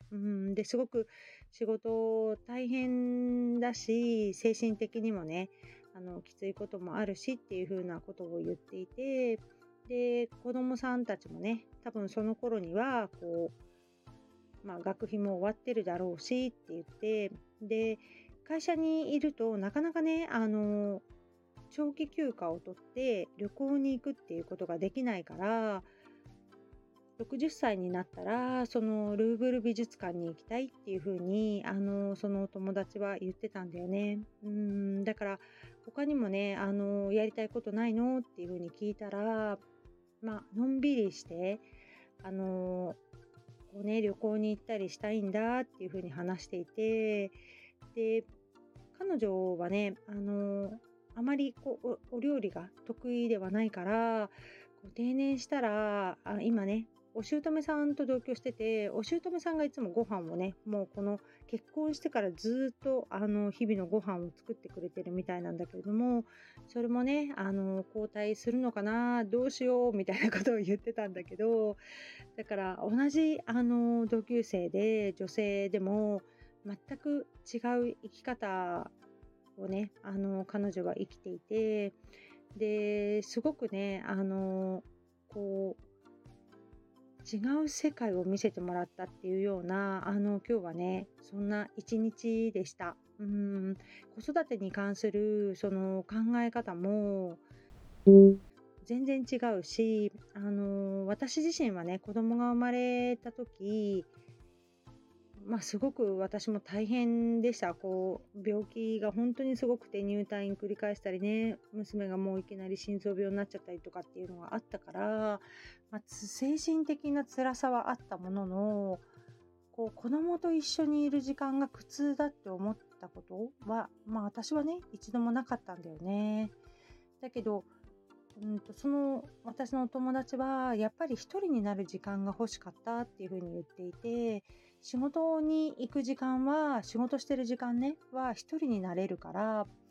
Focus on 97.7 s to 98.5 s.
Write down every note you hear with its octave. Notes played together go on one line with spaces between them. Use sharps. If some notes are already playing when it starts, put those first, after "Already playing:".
G3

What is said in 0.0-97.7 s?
うんですごく仕事大変だし精神的にもねあのきついこともあるしっていうふうなことを言っていてで子供さんたちもね多分その頃にはこう、まあ、学費も終わってるだろうしって言ってで会社にいるとなかなかねあの長期休暇を取って旅行に行くっていうことができないから 60歳になったらそのルーブル美術館に行きたいっていうふうにあのその友達は言ってたんだよね。うんだから他にもねあのやりたいことないの？っていうふうに聞いたらまあのんびりしてあのこうね旅行に行ったりしたいんだっていうふうに話していてで彼女はねあのあまりこうお料理が得意ではないからこう定年したらあ今ねお姑さんと同居しててお姑さんがいつもご飯をねもうこの結婚してからずっとあの日々のご飯を作ってくれてるみたいなんだけれどもそれもねあの交代するのかなどうしようみたいなことを言ってたんだけどだから同じあの同級生で女性でも全く違う生き方をねあの彼女は生きていてですごくねあのこう違う世界を見せてもらったっていうようなあの今日はねそんな一日でした。うん子育てに関するその考え方も